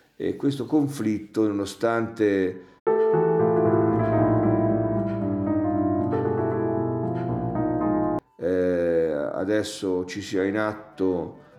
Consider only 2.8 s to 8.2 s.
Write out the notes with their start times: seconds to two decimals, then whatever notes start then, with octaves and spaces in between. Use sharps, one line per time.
2.87 A3 G4 A4
3.13 E3 F#4 G#4
3.39 A2 F4 G4
3.56 E4 F#4
3.65 A2
3.73 F#4
3.87 A#1 F4
3.99 E4
4.12 D#4 F4
4.18 A#1
4.43 G3 E4
4.69 G3
4.95 G3
5.21 G2
5.47 G3 D#4
5.64 F4
5.73 G2 E4
5.99 B2
6.12 G4 A4
6.24 G#3 F#4 G#4
6.37 E4 F#4
6.51 G#3 E4
6.77 B2
7.03 F3
7.28 A#1
7.55 F3 D#4
7.81 G#3 D#4 F4